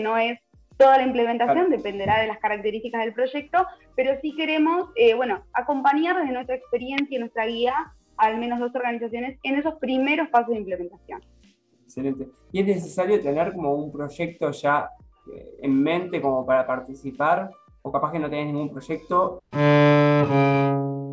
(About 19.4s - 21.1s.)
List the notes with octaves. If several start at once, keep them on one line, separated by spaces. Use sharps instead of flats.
D3
C#3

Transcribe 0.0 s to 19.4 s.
no es Toda la implementación dependerá de las características del proyecto, pero sí queremos, eh, bueno, acompañar desde nuestra experiencia y nuestra guía al menos dos organizaciones en esos primeros pasos de implementación. Excelente. ¿Y es necesario tener como un proyecto ya eh, en mente como para participar? ¿O capaz que no tenés ningún proyecto